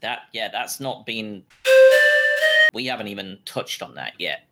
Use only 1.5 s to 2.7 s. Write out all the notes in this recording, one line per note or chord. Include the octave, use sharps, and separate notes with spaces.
C5
D5
D5
D#5